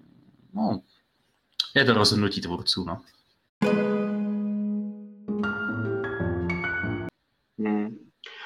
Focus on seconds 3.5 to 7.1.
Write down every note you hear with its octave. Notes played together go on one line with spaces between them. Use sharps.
G#3 B4 D#5
G#3
F6
A2
G4
G#6
F2
C#7
F#6
A#1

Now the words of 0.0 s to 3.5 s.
no, je to rozhodnutí tvůrců, no.